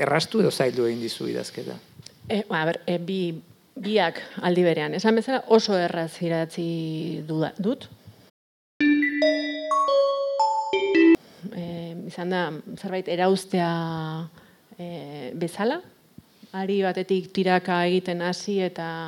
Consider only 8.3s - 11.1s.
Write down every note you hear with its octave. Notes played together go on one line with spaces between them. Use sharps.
D4
B6
D#5
C#6
C#5
A5
G4
E4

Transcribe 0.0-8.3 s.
errastu edo zaildu egin dizu idazketa? E, ba, ber, e, bi, biak aldi berean. Esan bezala oso erraz iratzi dut.